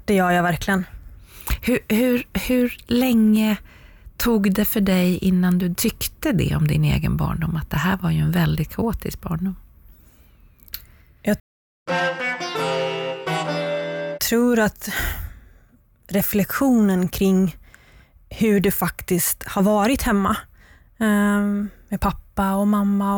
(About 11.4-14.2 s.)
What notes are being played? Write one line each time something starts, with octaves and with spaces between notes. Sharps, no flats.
E3 F3 C4
B3
F4
C3 E3 A4
D#3 E3 F#4
E2 D4